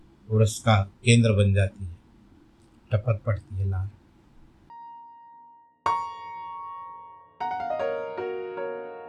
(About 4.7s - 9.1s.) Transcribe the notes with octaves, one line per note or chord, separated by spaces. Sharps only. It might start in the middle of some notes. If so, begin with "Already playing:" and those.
Already playing: A#5
A#5 C#6
F#5 A#5
F#5
F5
D#5
A#4 C#5
F#4 A#4
A#4 C#5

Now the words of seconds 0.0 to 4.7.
वो रस का केंद्र बन जाती है। टपक पड़ती है लाल